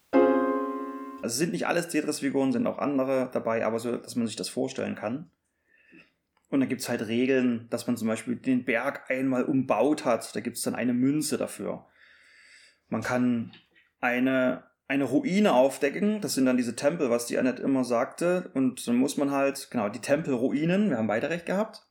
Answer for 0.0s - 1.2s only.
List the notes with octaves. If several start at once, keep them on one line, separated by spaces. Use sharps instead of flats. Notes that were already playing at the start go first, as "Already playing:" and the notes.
C4 C#4 F4 G#4 C5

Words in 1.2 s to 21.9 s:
Also es sind nicht alles Tetris-Figuren, sind auch andere dabei, aber so, dass man sich das vorstellen kann. Und dann gibt's halt Regeln, dass man zum Beispiel den Berg einmal umbaut hat. Da gibt's dann eine Münze dafür. Man kann eine, eine Ruine aufdecken. Das sind dann diese Tempel, was die Annette immer sagte. Und dann muss man halt, genau, die Tempelruinen, wir haben beide recht gehabt.